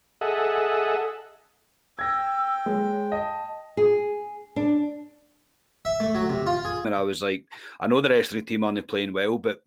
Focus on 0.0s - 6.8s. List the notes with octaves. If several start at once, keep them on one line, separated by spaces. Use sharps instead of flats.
G#4 A4 D#5 E5 F#5
G5 E6 G#6 A#6
G#3 C#5
D#5 A5
G#4
D4
E5
A3
F#3
C3
F4
G#4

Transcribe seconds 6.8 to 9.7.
And I was like, I know the rest of the team aren't playing well, but